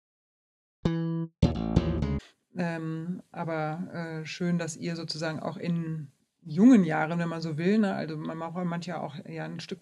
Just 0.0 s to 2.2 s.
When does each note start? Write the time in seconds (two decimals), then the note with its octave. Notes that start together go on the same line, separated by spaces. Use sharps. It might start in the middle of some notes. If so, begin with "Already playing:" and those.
0.85 E3
1.42 D#2 A#2
1.55 A1
1.76 A1 D#2 E3 F3
2.02 D2 C#3 G#3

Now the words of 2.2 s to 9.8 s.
Ähm, aber äh, schön, dass ihr sozusagen auch in jungen Jahren, wenn man so will, ne, also man braucht manchmal auch ja ein Stück